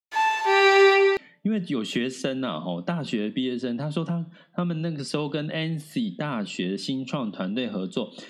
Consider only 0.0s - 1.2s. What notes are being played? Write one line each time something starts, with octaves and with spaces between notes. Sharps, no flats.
A5
G4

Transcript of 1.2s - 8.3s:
因为有学生呐，吼，大学毕业生，他说他他们那个时候跟 NC 大学新创团队合作，